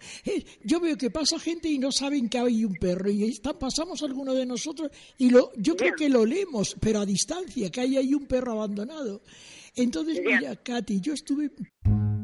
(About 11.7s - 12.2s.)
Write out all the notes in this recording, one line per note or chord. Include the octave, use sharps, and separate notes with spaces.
G#2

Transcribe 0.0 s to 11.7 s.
Eh, Yo veo que pasa gente y no saben que hay un perro y está, pasamos alguno de nosotros y lo, yo creo que lo leemos, pero a distancia, que hay ahí un perro abandonado. Entonces, mira, Katy, yo estuve